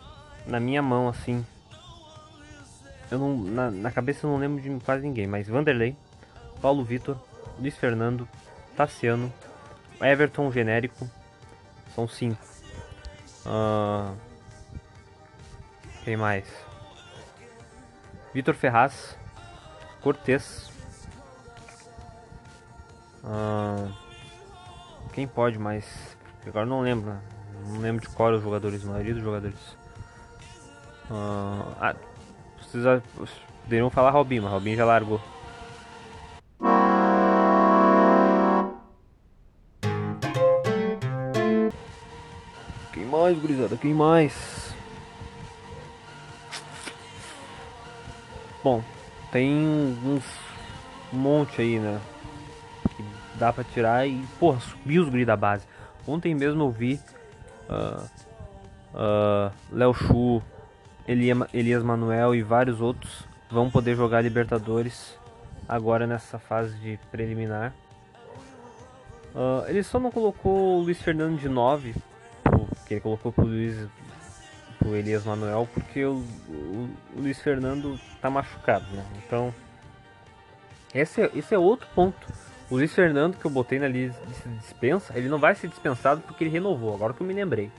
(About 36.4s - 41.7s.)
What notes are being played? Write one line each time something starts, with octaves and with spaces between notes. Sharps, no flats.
G3 A#3 C4 E4 F#4
G#2 D#3 G#4
C#3 D#4 F4
C#3 C5
F#3 G3 A3
C3
A3 E4 F4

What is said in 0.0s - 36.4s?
Na minha mão, assim. Eu não. Na, na cabeça eu não lembro de quase ninguém, mas Vanderlei, Paulo Vitor, Luiz Fernando, Tassiano, Everton genérico. São cinco. Ah, quem mais? Vitor Ferraz, Cortez. Ah, quem pode mais? Agora não lembro. né? Não lembro de qual os jogadores, a maioria dos jogadores. Ah, ah, já- poderiam falar Robinho, mas Robinho já largou.